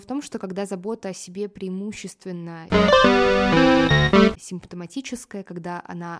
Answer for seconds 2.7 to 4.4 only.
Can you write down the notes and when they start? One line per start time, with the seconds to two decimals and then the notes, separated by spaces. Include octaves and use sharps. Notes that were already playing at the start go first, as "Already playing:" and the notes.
2.72 F#2 G#3
2.88 C5 D5
3.04 G3 B3
3.52 E3 C4
3.89 D2 A#6
4.13 G3 A3